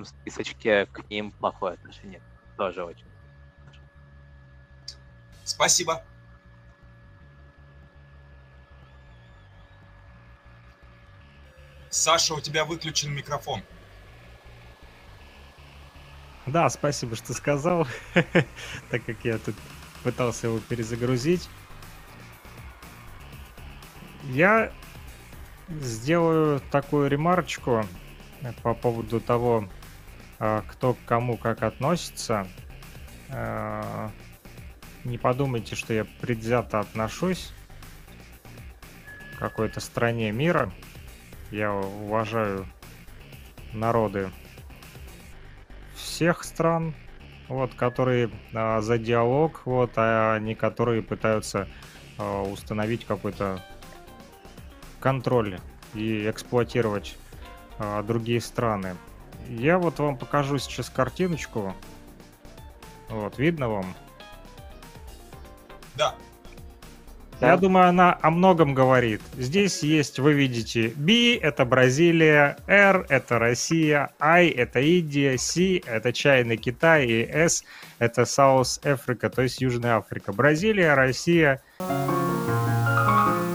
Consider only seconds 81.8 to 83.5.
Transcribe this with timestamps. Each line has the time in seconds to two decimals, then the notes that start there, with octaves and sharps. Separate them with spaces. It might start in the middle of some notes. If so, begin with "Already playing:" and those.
Already playing: F#3
81.89 C#3 F5
82.08 F3 C#6
82.29 A#3
82.48 A#2
82.67 A#2
82.86 C#4 F6
82.97 D#6
83.07 G#3 C#6
83.18 D#6
83.26 F3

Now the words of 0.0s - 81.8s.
списочке к ним плохое отношение. Тоже очень. Спасибо. Саша, у тебя выключен микрофон. Да, спасибо, что сказал, так как я тут пытался его перезагрузить. Я сделаю такую ремарочку э, по поводу того, э, кто к кому как относится. Э, Не подумайте, что я предвзято отношусь к какой-то стране мира. Я уважаю народы всех стран, вот, которые за диалог, вот, а не которые пытаются установить какой-то контроль и эксплуатировать а, другие страны. Я вот вам покажу сейчас картиночку. Вот, видно вам? Да, Я Да. думаю, она о многом говорит. Здесь есть, вы видите, B— это Бразилия, R— это Россия, I— это Индия, C— это чайный Китай, и S— это South Africa, то есть Южная Африка. Бразилия, Россия,